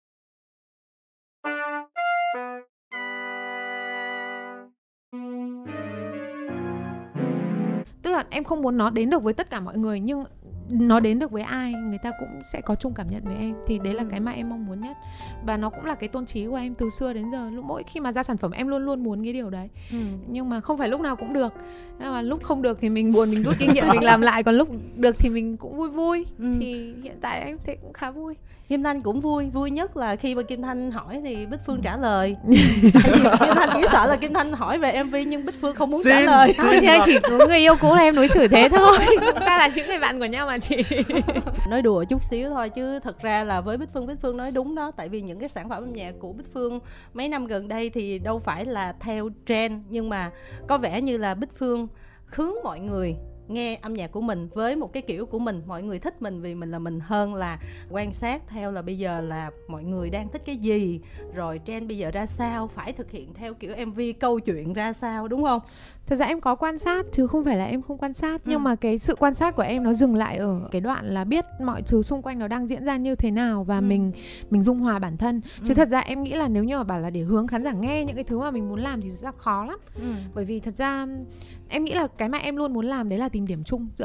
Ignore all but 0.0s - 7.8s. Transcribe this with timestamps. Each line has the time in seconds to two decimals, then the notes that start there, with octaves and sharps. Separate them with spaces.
1.45 D4
1.97 F5
2.34 B3
2.94 G3 B3 B5
5.12 B3
5.65 G#2 A3 D4 D#5
6.11 D4 C#5
6.47 F#2 B2 F4 G#5
7.14 D3 F3 G#3 A3 B3 C4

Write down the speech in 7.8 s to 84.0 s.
tức là em không muốn nó đến được với tất cả mọi người nhưng nó đến được với ai người ta cũng sẽ có chung cảm nhận với em. Thì đấy là ừ. cái mà em mong muốn nhất. Và nó cũng là cái tôn trí của em từ xưa đến giờ. Lúc mỗi khi mà ra sản phẩm em luôn luôn muốn cái điều đấy. Ừ. nhưng mà không phải lúc nào cũng được. Nhưng mà lúc không được thì mình buồn mình rút kinh nghiệm mình làm lại. Còn lúc được thì mình cũng vui vui. Ừ. thì hiện tại em thấy cũng khá vui Kim Thanh cũng vui, vui nhất là khi mà Kim Thanh hỏi thì Bích Phương trả lời. Kim Thanh chỉ sợ là Kim Thanh hỏi về MV nhưng Bích Phương không muốn xin, trả lời. Không chị ơi, chỉ có người yêu cũ là em đối xử thế thôi. Ta là những người bạn của nhau mà chị. nói đùa chút xíu thôi chứ thật ra là với Bích Phương Bích Phương nói đúng đó tại vì những cái sản phẩm âm nhạc của Bích Phương mấy năm gần đây thì đâu phải là theo trend nhưng mà có vẻ như là Bích Phương hướng mọi người nghe âm nhạc của mình với một cái kiểu của mình mọi người thích mình vì mình là mình hơn là quan sát theo là bây giờ là mọi người đang thích cái gì rồi trend bây giờ ra sao phải thực hiện theo kiểu mv câu chuyện ra sao đúng không thật ra em có quan sát chứ không phải là em không quan sát ừ. nhưng mà cái sự quan sát của em nó dừng lại ở cái đoạn là biết mọi thứ xung quanh nó đang diễn ra như thế nào và ừ. mình mình dung hòa bản thân chứ ừ. thật ra em nghĩ là nếu như mà bảo là để hướng khán giả nghe những cái thứ mà mình muốn làm thì rất khó lắm ừ. bởi vì thật ra em nghĩ là cái mà em luôn muốn làm đấy là tìm điểm chung giữa